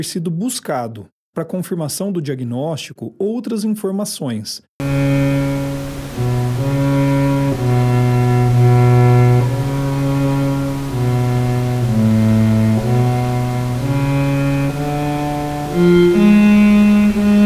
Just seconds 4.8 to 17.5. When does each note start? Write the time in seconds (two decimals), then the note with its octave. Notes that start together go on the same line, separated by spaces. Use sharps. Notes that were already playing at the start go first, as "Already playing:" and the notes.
Already playing: C#3
6.13 B2
6.61 C#3
7.57 B2
8.52 B2
9.48 C#3
10.92 B2
11.87 A2
12.83 B2
13.78 C#3
14.74 D3
15.70 F3
16.18 G#3
17.13 G#3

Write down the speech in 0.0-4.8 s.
sido buscado, para confirmação do diagnóstico, outras informações,